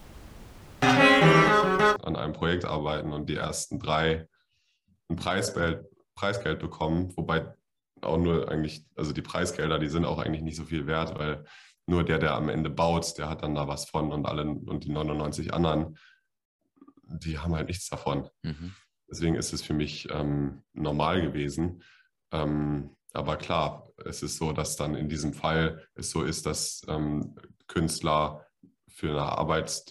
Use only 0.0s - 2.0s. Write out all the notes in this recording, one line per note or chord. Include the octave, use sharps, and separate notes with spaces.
B2
G#3 C4 C#4
D#2 E3 G3
G#3
F#3
G#3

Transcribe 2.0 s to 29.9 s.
an einem Projekt arbeiten und die ersten drei ein Preisgeld, Preisgeld bekommen, wobei auch nur eigentlich, also die Preisgelder, die sind auch eigentlich nicht so viel wert, weil nur der, der am Ende baut, der hat dann da was von und alle und die 99 anderen die haben halt nichts davon. Mhm. Deswegen ist es für mich ähm, normal gewesen. Ähm, aber klar, es ist so, dass dann in diesem Fall es so ist, dass ähm, Künstler für eine Arbeit,